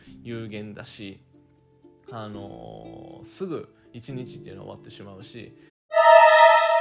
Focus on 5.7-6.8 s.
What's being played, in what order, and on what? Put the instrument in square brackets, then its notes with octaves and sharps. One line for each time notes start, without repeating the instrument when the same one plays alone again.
[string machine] D#5 E5 A5 A#5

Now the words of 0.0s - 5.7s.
有限だしあのーすぐ一日っていうのは終わってしまうし